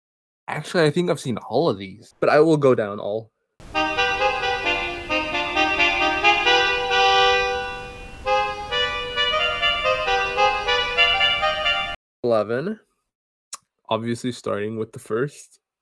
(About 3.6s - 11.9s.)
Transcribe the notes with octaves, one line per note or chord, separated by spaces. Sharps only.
D#4 G4
G4 B4
G#4 C5
G4 B4
D4 F4
C4 D#4
D4 F4
D#4 G4
D4 F4
D#4 G4
F4 G#4
G4 B4
G4 B4
G#4 C5
B4 D5
B4 D5
D#5
D5 F5
D5 F5
C5 D#5
G4 B4
G#4 C5
B4 D5
D5 F5
G5
D5 F5
D#5 G5
D5 F5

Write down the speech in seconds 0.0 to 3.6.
actually, I think I've seen all of these, but I will go down all